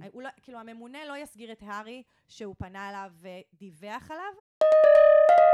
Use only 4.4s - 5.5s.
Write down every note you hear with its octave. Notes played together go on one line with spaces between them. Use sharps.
D#5
D#5
D5
D#5
F5
D#5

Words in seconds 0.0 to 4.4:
הוא לא, כאילו, הממונה לא יסגיר את הארי שהוא פנה אליו ודיווח עליו,